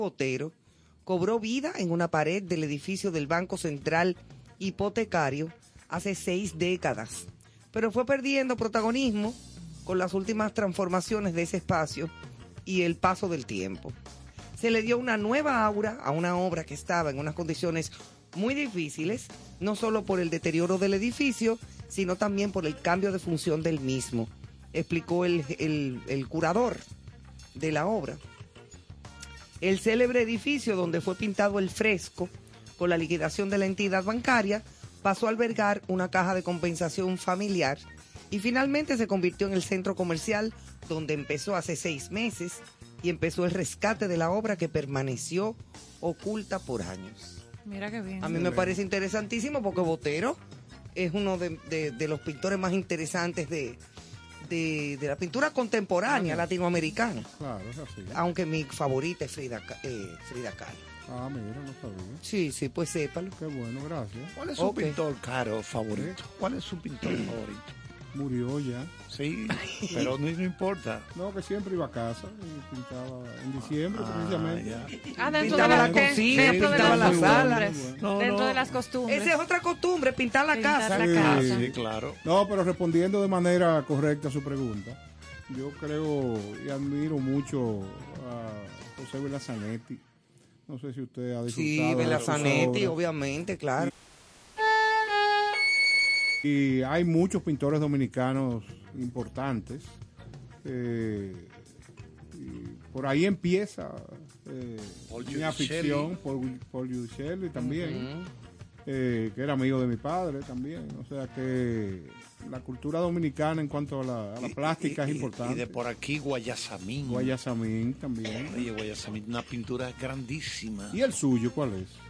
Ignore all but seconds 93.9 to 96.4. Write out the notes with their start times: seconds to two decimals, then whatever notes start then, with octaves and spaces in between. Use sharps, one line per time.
94.59 A4
95.10 G#4
95.56 C#7